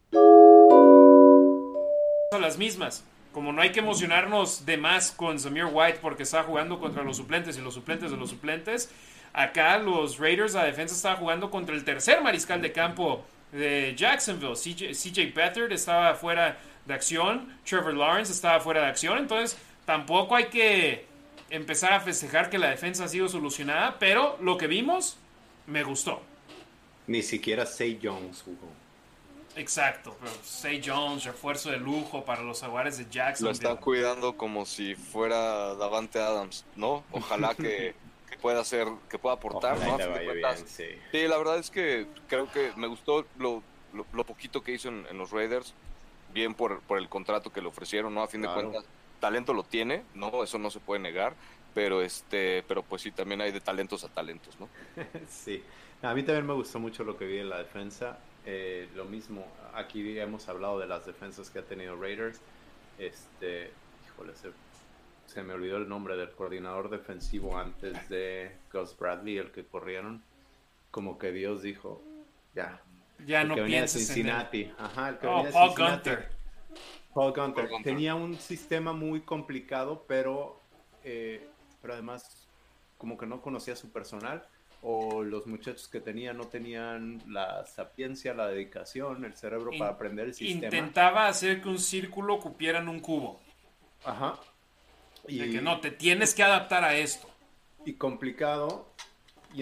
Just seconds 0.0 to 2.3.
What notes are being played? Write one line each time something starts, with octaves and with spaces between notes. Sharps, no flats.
E4 G#4 C#5 F5 D6
C#4 F#4 B4 D5 B5
D5